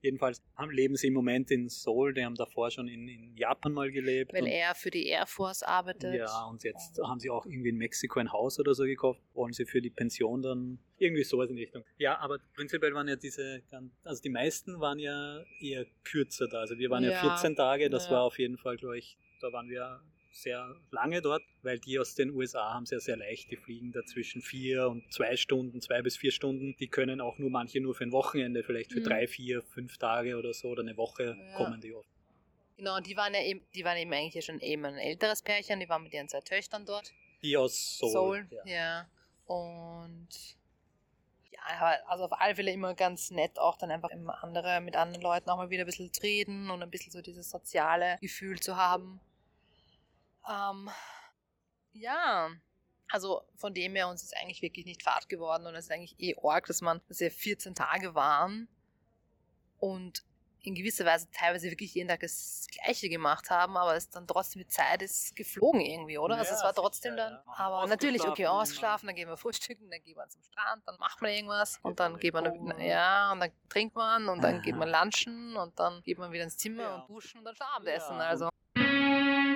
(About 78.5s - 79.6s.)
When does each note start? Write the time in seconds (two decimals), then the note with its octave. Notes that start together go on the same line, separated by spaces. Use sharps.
78.76 B3
78.80 C#4